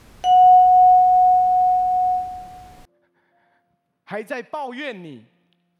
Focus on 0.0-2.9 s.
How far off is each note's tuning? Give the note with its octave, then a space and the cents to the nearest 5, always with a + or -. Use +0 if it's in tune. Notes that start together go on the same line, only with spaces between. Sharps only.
F#5 -15